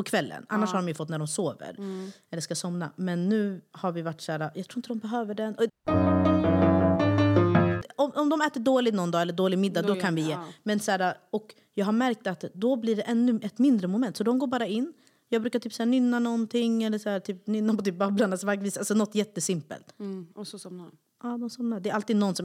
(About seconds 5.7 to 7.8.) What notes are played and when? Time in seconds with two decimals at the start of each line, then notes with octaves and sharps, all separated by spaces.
5.88 F#2 D#4
6.07 D#4
6.25 D#4
6.44 F#2 E3
6.62 E3
6.81 E3
6.99 G#2 D4
7.18 D4
7.36 F3
7.55 F2